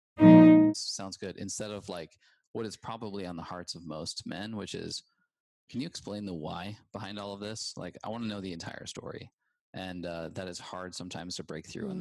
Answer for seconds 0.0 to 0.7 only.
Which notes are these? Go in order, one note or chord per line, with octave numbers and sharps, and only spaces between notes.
A#2 F3 G#3 D#4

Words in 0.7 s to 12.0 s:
Sounds good. Instead of like what is probably on the hearts of most men, which is can you explain the why behind all of this? Like I want to know the entire story and uh, that is hard sometimes to break through in Mm.